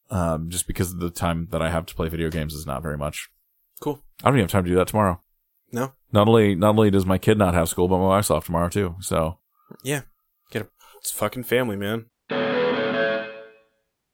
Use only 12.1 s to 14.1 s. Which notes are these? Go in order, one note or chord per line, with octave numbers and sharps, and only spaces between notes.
G#2 E3 B3 A4 C#5
G#4 B4
A4 C#5
A4 C#5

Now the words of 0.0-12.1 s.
Um, just because the time that I have to play video games is not very much. Cool. I don't even have time to do that tomorrow. No. Not only not only does my kid not have school, but my wife's off tomorrow too. So Yeah, get a it's fucking family, man.